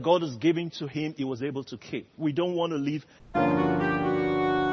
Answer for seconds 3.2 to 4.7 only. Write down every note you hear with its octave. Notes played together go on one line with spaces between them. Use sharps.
G2 D3 F3 A#3 C#4 F4
F#4
G4
F#4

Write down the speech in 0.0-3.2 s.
God has given to him, he was able to keep. We don't want to leave